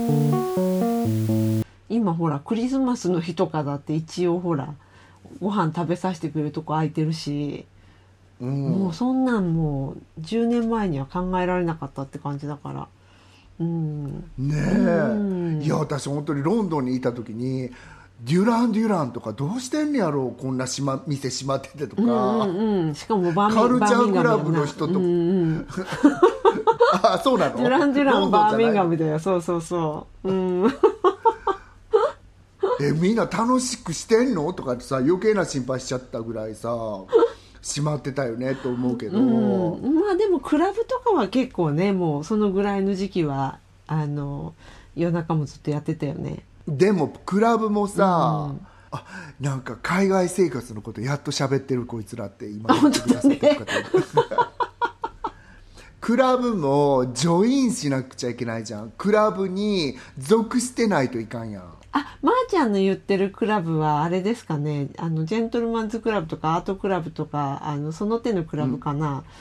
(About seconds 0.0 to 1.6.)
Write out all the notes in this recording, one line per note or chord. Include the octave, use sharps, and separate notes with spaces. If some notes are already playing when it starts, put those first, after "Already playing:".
Already playing: A#3
D3
F#4
F#3
A#3
A2
A2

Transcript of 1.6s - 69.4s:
今ほらクリスマスの日とかだって一応ほらご飯食べさせてくれるとこ空いてるし、うん。もうそんなんもう10年前には考えられなかったって感じだから。うん。ねえ、うん。いや私本当にロンドンにいた時にデュラン・デュランとかどうしてんねやろうこんなしま店閉まっててとか、うんうん、しかもバーミカルチャークラブの人とうんうん、あそうなの？デュラン・デュランバーミンガムムだよ。そうそうそう、うん、えみんな楽しくしてんの？とかってさ余計な心配しちゃったぐらいさ閉まってたよねと思うけど、うん。まあでもクラブとかは結構ねもうそのぐらいの時期はあの夜中もずっとやってたよね。でもクラブもさ、あなんか海外生活のことやっと喋ってるこいつらって今言ってくださってる方いるクラブもジョインしなくちゃいけないじゃん。クラブに属してないといかんやんあまー、ちゃんの言ってるクラブはあれですかね。あのジェントルマンズクラブとかアートクラブとかあのその手のクラブかな、